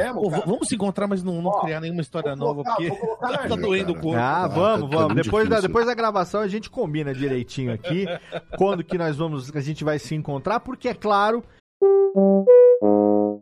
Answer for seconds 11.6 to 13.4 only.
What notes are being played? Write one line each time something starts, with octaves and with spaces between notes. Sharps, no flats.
G4
G3
B4
G#2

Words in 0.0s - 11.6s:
mesmo? Pô, vamos se encontrar, mas não, não Ó, criar nenhuma história nova, colocar- porque tá agenda, doendo o corpo. Ah, Ah, vamos, tá vamos. Depois da, depois da gravação a gente combina direitinho aqui quando que nós vamos, a gente vai se encontrar, porque é claro